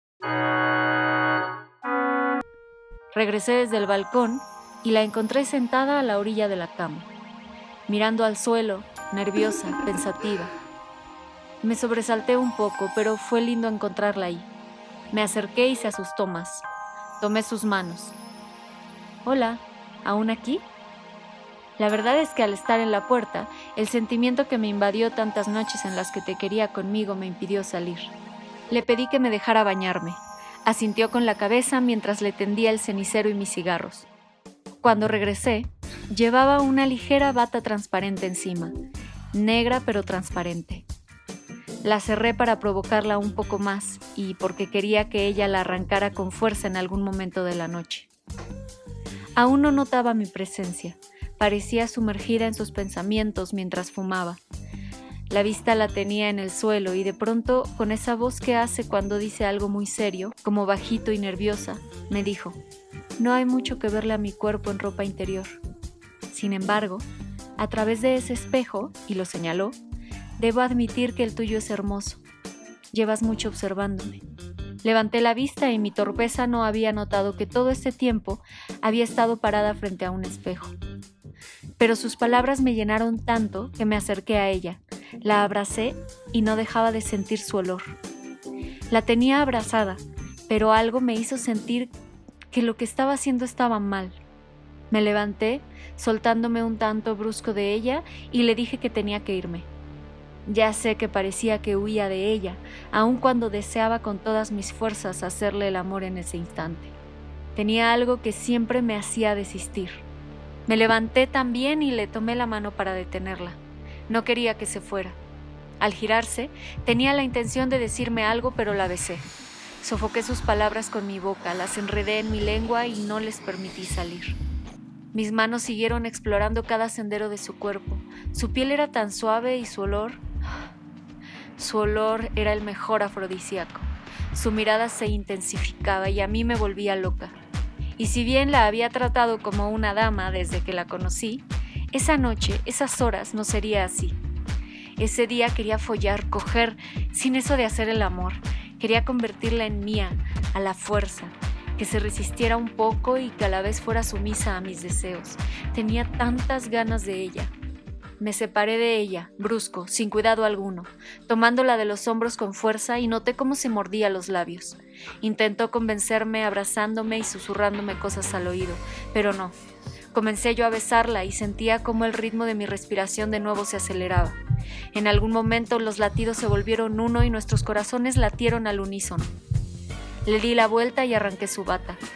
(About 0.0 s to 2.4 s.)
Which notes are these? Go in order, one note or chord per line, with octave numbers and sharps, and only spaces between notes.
B2 D#4 G#4 C#5 F#6
B3 C#4 B4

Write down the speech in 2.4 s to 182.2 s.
Regresé desde el balcón y la encontré sentada a la orilla de la cama mirando al suelo, nerviosa, pensativa. Me sobresalté un poco, pero fue lindo encontrarla ahí. Me acerqué y se asustó más. Tomé sus manos. Hola, ¿aún aquí? La verdad es que al estar en la puerta, el sentimiento que me invadió tantas noches en las que te quería conmigo me impidió salir. Le pedí que me dejara bañarme. Asintió con la cabeza mientras le tendía el cenicero y mis cigarros. Cuando regresé, Llevaba una ligera bata transparente encima, negra pero transparente. La cerré para provocarla un poco más y porque quería que ella la arrancara con fuerza en algún momento de la noche. Aún no notaba mi presencia, parecía sumergida en sus pensamientos mientras fumaba. La vista la tenía en el suelo y de pronto, con esa voz que hace cuando dice algo muy serio, como bajito y nerviosa, me dijo, no hay mucho que verle a mi cuerpo en ropa interior. Sin embargo, a través de ese espejo, y lo señaló, debo admitir que el tuyo es hermoso. Llevas mucho observándome. Levanté la vista y mi torpeza no había notado que todo este tiempo había estado parada frente a un espejo. Pero sus palabras me llenaron tanto que me acerqué a ella, la abracé y no dejaba de sentir su olor. La tenía abrazada, pero algo me hizo sentir que lo que estaba haciendo estaba mal. Me levanté, soltándome un tanto brusco de ella, y le dije que tenía que irme. Ya sé que parecía que huía de ella, aun cuando deseaba con todas mis fuerzas hacerle el amor en ese instante. Tenía algo que siempre me hacía desistir. Me levanté también y le tomé la mano para detenerla. No quería que se fuera. Al girarse, tenía la intención de decirme algo, pero la besé. Sofoqué sus palabras con mi boca, las enredé en mi lengua y no les permití salir. Mis manos siguieron explorando cada sendero de su cuerpo. Su piel era tan suave y su olor... Su olor era el mejor afrodisíaco. Su mirada se intensificaba y a mí me volvía loca. Y si bien la había tratado como una dama desde que la conocí, esa noche, esas horas, no sería así. Ese día quería follar, coger, sin eso de hacer el amor. Quería convertirla en mía, a la fuerza, que se resistiera un poco y que a la vez fuera sumisa a mis deseos. Tenía tantas ganas de ella. Me separé de ella, brusco, sin cuidado alguno, tomándola de los hombros con fuerza y noté cómo se mordía los labios. Intentó convencerme abrazándome y susurrándome cosas al oído, pero no. Comencé yo a besarla y sentía cómo el ritmo de mi respiración de nuevo se aceleraba. En algún momento los latidos se volvieron uno y nuestros corazones latieron al unísono. Le di la vuelta y arranqué su bata.